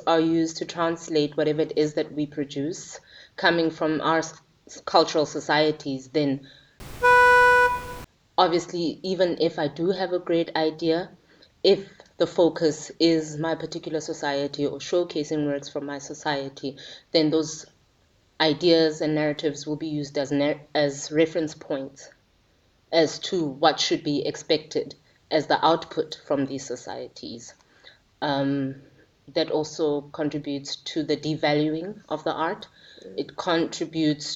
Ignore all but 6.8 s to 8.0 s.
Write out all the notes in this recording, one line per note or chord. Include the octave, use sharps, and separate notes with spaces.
B4